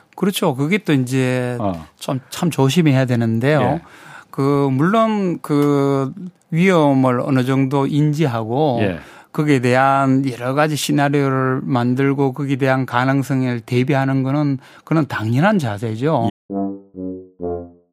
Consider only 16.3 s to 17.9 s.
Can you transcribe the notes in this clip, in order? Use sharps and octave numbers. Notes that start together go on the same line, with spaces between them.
G2
F#2
F2